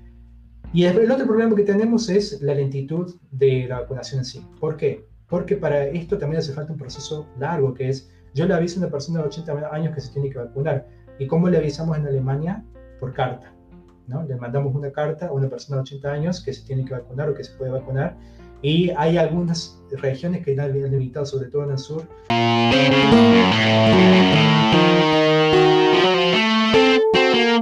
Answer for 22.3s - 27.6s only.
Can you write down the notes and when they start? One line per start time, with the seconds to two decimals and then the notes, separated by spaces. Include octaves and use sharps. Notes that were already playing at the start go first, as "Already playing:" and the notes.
Already playing: A#2
22.72 C#3 C4
22.91 C#3
23.03 A3
23.12 A2 A#3
23.32 F#2
23.51 A2
23.87 A3
23.93 F#2 F#3
23.99 A2
24.06 F#2
24.13 A2
24.21 F#2
24.32 A2 D#3
24.72 D#3 F3
25.13 D#4
25.53 F#4
25.93 F3
26.04 F#3
26.14 F3
26.33 A3
26.74 C4 A4
27.14 C4 F#4
27.34 A#3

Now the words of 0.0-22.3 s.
Y el, otro problema que tenemos es la lentitud de la vacunación en sí. ¿Por qué? Porque para esto también hace falta un proceso largo, que es, yo le aviso a una persona de 80 años que se tiene que vacunar. ¿Y cómo le avisamos en Alemania? Por carta. ¿no? Le mandamos una carta a una persona de 80 años que se tiene que vacunar o que se puede vacunar y hay algunas regiones que han habilitado, sobre todo en el sur,